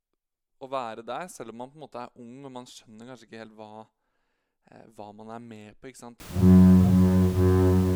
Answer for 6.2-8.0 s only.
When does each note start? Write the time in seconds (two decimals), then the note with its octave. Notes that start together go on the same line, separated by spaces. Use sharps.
6.35 F#2
6.86 F#2
7.36 F#2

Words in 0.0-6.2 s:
Å være der, selv om man på en måte er ung og man skjønner kanskje ikke helt hva, eh, hva man er med på ikke sant?